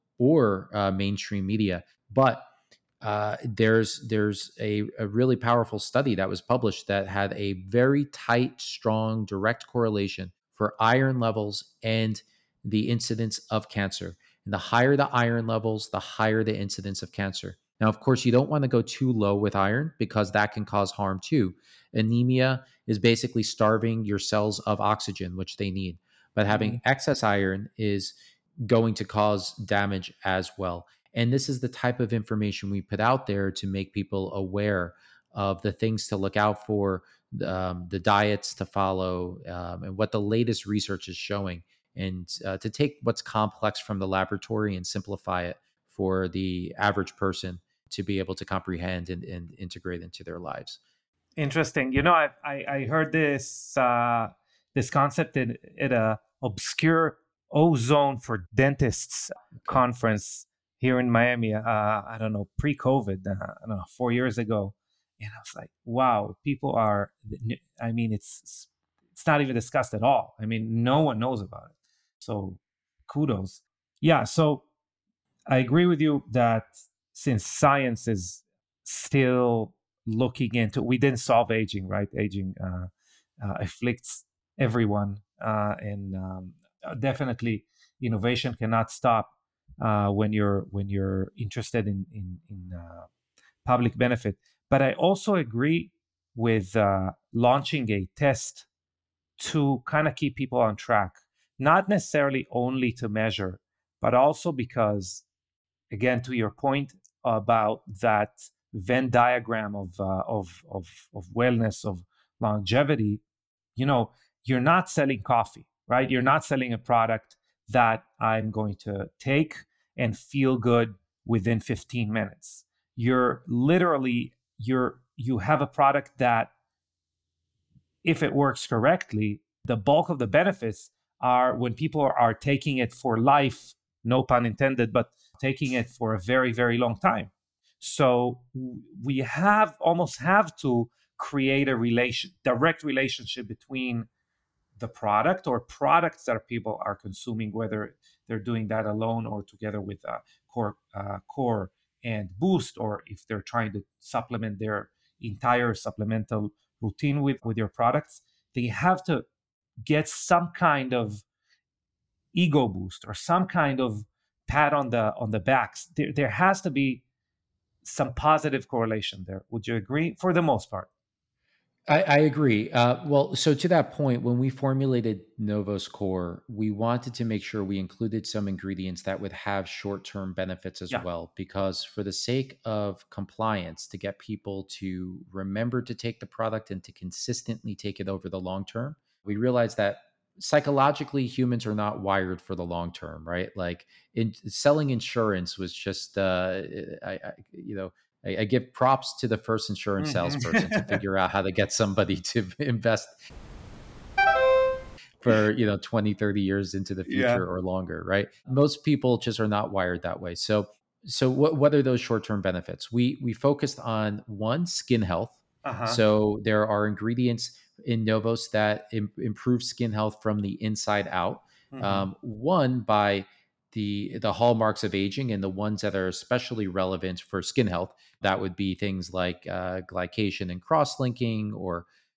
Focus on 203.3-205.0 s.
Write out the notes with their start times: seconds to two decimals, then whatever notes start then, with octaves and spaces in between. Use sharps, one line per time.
204.18 G5
204.27 E5
204.35 C5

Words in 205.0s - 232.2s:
for you know 20 30 years into the future yeah. or longer right most people just are not wired that way so so what, what are those short-term benefits we we focused on one skin health uh-huh. so there are ingredients in novos that Im- improve skin health from the inside out mm-hmm. um, one by the the hallmarks of aging and the ones that are especially relevant for skin health that would be things like uh, glycation and cross-linking or